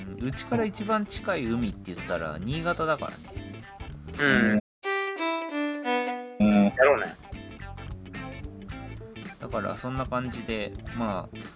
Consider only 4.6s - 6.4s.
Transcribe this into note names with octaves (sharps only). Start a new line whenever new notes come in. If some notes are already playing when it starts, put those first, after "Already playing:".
G4
E4
D4
B3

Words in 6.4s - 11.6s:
ん。やろうね。だからそんな感じでまあ